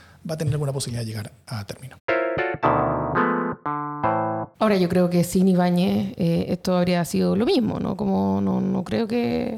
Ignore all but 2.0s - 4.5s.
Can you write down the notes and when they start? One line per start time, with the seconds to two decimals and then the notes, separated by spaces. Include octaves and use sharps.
2.08 E4 F4 A#4 C5 C#5 E5
2.38 F4 F#4 A4 C#5 D5 F#5
2.63 D2 B2 D3 D#3 E4 A5
3.15 F3 G#3 A3 B3
3.66 D3
4.04 A2 E3 C5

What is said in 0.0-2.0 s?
va a tener alguna posibilidad de llegar a término.